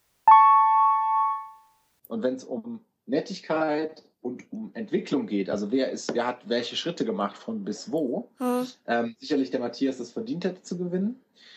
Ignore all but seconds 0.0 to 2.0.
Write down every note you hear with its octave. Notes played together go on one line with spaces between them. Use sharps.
A5 C#6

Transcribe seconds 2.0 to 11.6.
Und wenn es um Nettigkeit und um Entwicklung geht, also wer ist, wer hat welche Schritte gemacht von bis wo, hm. ähm, sicherlich der Matthias das verdient hätte zu gewinnen.